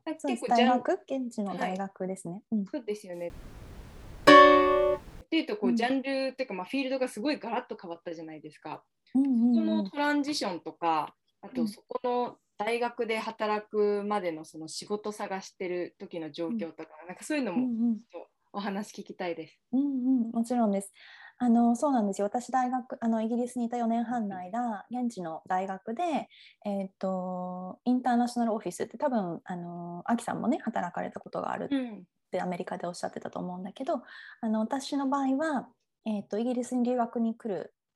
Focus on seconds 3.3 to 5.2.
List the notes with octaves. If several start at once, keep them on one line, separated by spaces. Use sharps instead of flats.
D4 F#4 C#5 D5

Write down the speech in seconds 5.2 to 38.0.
っていうとこう、ジャンルっていうか、まあ、フィールドがすごいガラッと変わったじゃないですか、うんうんうん、そのトランジションとかあとそこの大学で働くまでのその仕事探してる時の状況とか、なんかそういうのもちょっとお話聞きたいです。うんうん、もちろんです。あのそうなんですよ。私大学あのイギリスにいた4年半の間現地の大学で、えーと、インターナショナルオフィスって多分あのアキさんもね働かれたことがあるってアメリカでおっしゃってたと思うんだけどあの私の場合は、えーと、イギリスに留学に来る